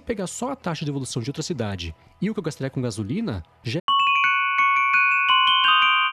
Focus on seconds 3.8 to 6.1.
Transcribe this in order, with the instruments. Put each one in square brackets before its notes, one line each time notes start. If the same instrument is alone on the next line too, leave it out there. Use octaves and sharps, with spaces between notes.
[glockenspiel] C#6 F#7
E7
D#7
D7
F#6 C#7
C#6 C#7
D7
F#6 D#7
E7
C6 F#7
G7
D#6 G6 F7
D7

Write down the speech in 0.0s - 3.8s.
eu pegar só a taxa de devolução de outra cidade e o que eu gastaria com gasolina, já